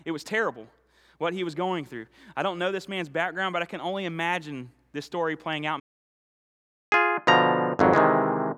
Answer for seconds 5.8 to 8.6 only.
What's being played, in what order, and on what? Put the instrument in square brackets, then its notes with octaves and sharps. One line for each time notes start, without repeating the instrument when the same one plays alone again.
[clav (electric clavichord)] F4 G#4
B2 D3 F3 A#5
G#1 F2 F#3
C3 D#3 E3 G#3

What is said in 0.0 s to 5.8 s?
It was terrible what he was going through. I don't know this man's background, but I can only imagine this story playing out.